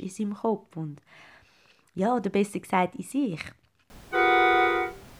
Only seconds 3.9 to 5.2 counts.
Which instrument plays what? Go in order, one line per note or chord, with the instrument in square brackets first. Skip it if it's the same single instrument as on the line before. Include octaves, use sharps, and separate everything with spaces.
[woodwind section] F4 G4 G#4 A#4 B4 F#5